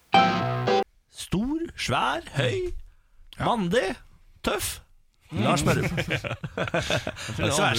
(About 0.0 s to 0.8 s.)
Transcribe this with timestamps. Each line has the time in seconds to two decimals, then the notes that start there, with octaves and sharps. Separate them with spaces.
0.14 B1 A2 F3 F#3 G5 E6
0.42 B2
0.67 G#3 G4 B4 C#5 G5